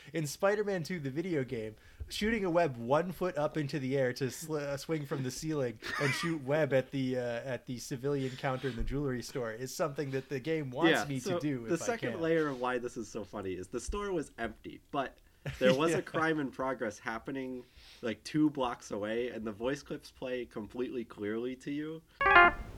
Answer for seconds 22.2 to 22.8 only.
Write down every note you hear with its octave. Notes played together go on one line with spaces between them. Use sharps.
F4 G4 C#5 G#5